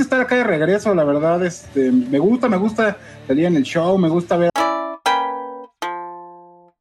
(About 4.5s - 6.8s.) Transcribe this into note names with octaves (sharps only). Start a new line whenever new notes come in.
C#4 E4 D5
A#3 C#4 B4 G5
F3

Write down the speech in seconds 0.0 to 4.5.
de estar acá de regreso, la verdad, este, me gusta, me gusta salir en el show, me gusta ver